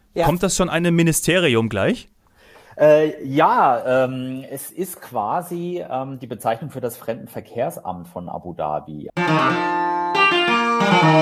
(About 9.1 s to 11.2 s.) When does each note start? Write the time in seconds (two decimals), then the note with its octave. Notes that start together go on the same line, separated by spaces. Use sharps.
9.17 F3
9.27 D#3
9.39 C3
9.49 F3
10.15 G4
10.31 F4
10.48 A#3
10.80 G3
10.91 F3
11.02 D#3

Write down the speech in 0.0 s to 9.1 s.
Ja. Kommt das schon einem Ministerium gleich? Äh, ja, ähm, es ist quasi ähm, die Bezeichnung für das Fremdenverkehrsamt von Abu Dhabi.